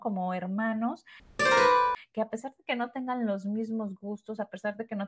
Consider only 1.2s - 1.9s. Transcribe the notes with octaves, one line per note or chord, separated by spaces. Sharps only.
D5
C5
A#4
B4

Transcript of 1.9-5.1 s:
que a pesar de que no tengan los mismos gustos, a pesar de que no